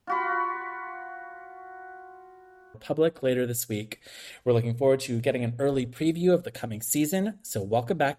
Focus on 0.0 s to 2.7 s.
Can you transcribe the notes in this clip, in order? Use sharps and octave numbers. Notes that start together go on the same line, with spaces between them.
F4 F#4 B5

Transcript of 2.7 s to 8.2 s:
public later this week. We're looking forward to getting an early preview of the coming season, so welcome back